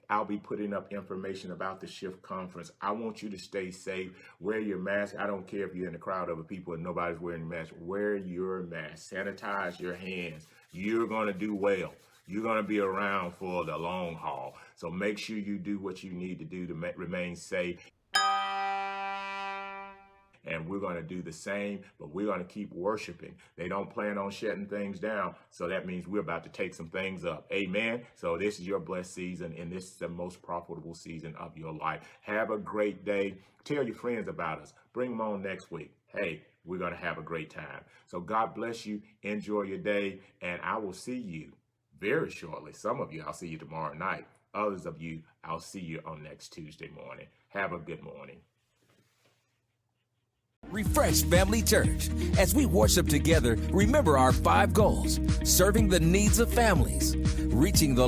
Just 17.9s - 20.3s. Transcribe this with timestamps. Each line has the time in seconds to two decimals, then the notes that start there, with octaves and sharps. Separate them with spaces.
18.15 G3 G4 G5 D#6 G#6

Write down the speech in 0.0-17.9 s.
I'll be putting up information about the Shift Conference. I want you to stay safe. Wear your mask. I don't care if you're in a crowd of people and nobody's wearing a mask. Wear your mask. Sanitize your hands. You're going to do well. You're going to be around for the long haul. So make sure you do what you need to do to remain safe.